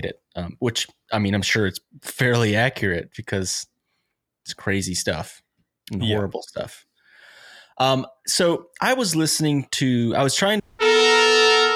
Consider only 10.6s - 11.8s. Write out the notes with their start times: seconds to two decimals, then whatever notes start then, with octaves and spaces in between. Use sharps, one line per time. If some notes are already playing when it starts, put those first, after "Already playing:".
10.81 B3 A4 A#4